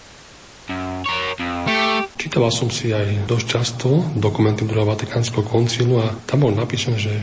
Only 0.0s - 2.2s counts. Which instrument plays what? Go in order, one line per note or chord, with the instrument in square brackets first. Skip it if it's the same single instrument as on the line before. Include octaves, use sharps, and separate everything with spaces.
[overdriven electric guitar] F#2
A#4 C#5
F2
[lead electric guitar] A3 [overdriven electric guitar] G4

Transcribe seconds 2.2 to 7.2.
Čítal som si aj dosť často dokumenty druhého Vatikánskeho koncilu a tam bol napísané, že